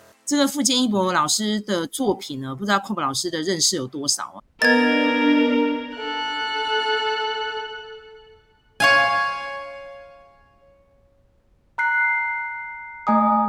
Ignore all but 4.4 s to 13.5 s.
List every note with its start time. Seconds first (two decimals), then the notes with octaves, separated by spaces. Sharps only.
4.62 B3 D4 A#4 D#5 G#6 A6
5.97 A4 F#6
8.80 C#5 F5 G#5
11.78 A#5 F#6 C7
13.07 A3 D#5 G#5 A#5 D#6